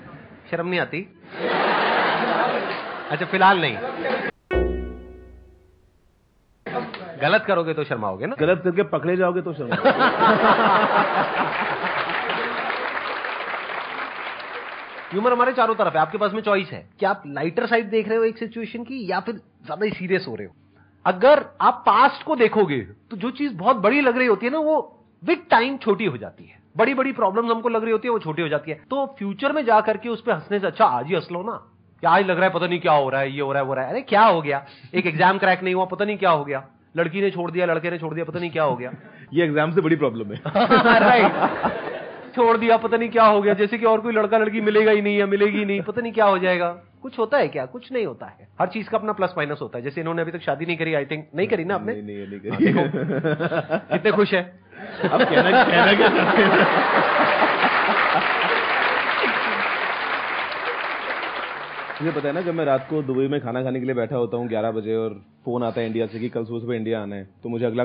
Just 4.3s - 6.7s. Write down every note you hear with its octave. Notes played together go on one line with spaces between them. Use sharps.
B1 F2 F#4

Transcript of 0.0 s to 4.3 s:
शर्म नहीं आती। अच्छा फ़िलहाल नहीं।